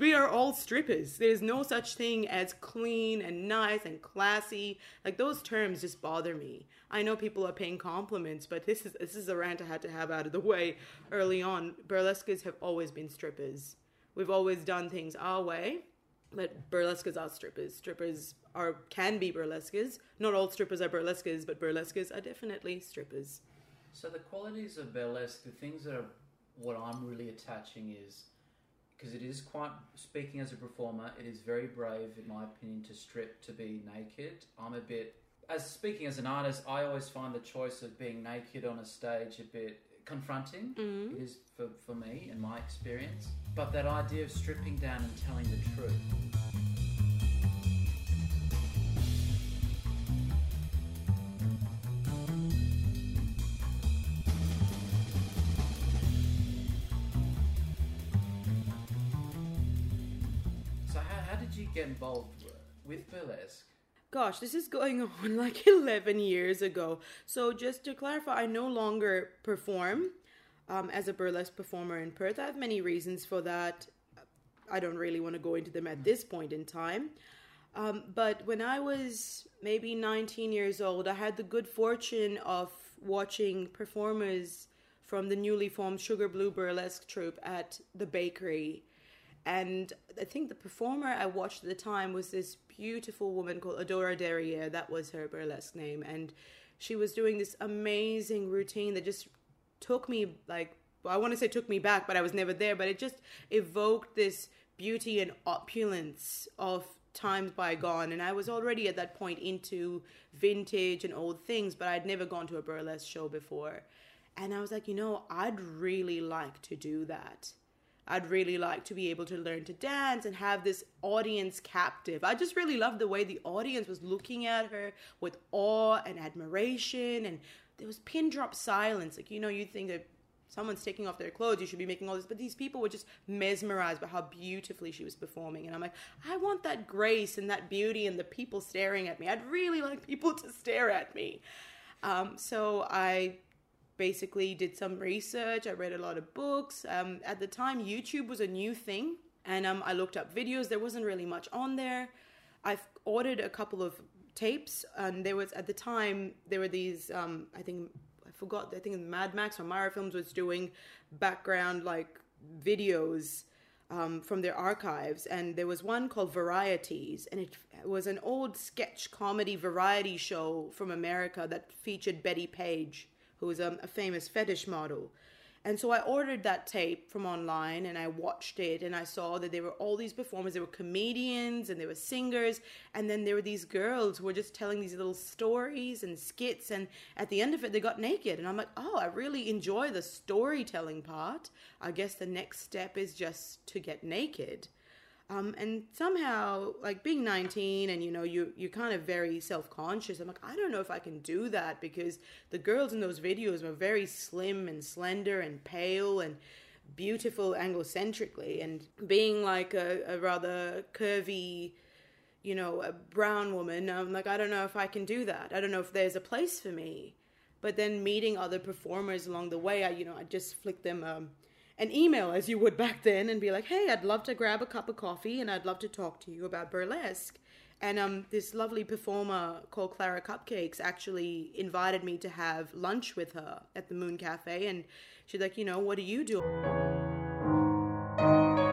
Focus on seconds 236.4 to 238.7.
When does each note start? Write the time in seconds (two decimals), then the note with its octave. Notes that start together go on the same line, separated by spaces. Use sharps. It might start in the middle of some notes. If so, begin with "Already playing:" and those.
Already playing: E2 C#3 E3 B4
236.63 E2 C#3 E3 C#5
237.41 G#2 D#3
238.18 G#2 D#3 D#5
238.57 C#5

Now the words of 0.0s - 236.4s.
We are all strippers. There's no such thing as clean and nice and classy. Like those terms just bother me. I know people are paying compliments, but this is this is a rant I had to have out of the way early on. Burlesques have always been strippers. We've always done things our way, but burlesques are strippers. Strippers are can be burlesques. Not all strippers are burlesques, but burlesques are definitely strippers. So the qualities of burlesque, the things that are what I'm really attaching is because it is quite speaking as a performer, it is very brave in my opinion to strip to be naked. I'm a bit as speaking as an artist, I always find the choice of being naked on a stage a bit confronting. Mm. It is for, for me and my experience. But that idea of stripping down and telling the truth. Get involved with burlesque? Gosh, this is going on like 11 years ago. So, just to clarify, I no longer perform um, as a burlesque performer in Perth. I have many reasons for that. I don't really want to go into them at this point in time. Um, but when I was maybe 19 years old, I had the good fortune of watching performers from the newly formed Sugar Blue Burlesque troupe at the bakery. And I think the performer I watched at the time was this beautiful woman called Adora Derriere. That was her burlesque name. And she was doing this amazing routine that just took me, like, well, I want to say took me back, but I was never there. But it just evoked this beauty and opulence of times bygone. And I was already at that point into vintage and old things, but I'd never gone to a burlesque show before. And I was like, you know, I'd really like to do that. I'd really like to be able to learn to dance and have this audience captive. I just really loved the way the audience was looking at her with awe and admiration, and there was pin drop silence. Like, you know, you think that someone's taking off their clothes, you should be making all this, but these people were just mesmerized by how beautifully she was performing. And I'm like, I want that grace and that beauty and the people staring at me. I'd really like people to stare at me. Um, so I basically did some research. I read a lot of books. Um, at the time, YouTube was a new thing, and um, I looked up videos. There wasn't really much on there. I've ordered a couple of tapes, and there was at the time there were these. Um, I think I forgot. I think Mad Max or Mara Films was doing background like videos. Um, from their archives, and there was one called Varietease, and it was an old sketch comedy variety show from America that featured Bettie Page who was um, a famous fetish model. And so I ordered that tape from online and I watched it and I saw that there were all these performers. There were comedians and there were singers. And then there were these girls who were just telling these little stories and skits. And at the end of it, they got naked. And I'm like, oh, I really enjoy the storytelling part. I guess the next step is just to get naked. Um, and somehow, like being 19 and you know, you, you're kind of very self conscious. I'm like, I don't know if I can do that because the girls in those videos were very slim and slender and pale and beautiful anglocentrically. And being like a, a rather curvy, you know, a brown woman, I'm like, I don't know if I can do that. I don't know if there's a place for me. But then meeting other performers along the way, I, you know, I just flick them um, an email as you would back then and be like, hey, I'd love to grab a cup of coffee and I'd love to talk to you about burlesque. And um, this lovely performer called Clara Cupcakes actually invited me to have lunch with her at the Moon Cafe. And she's like, you know, what do you do?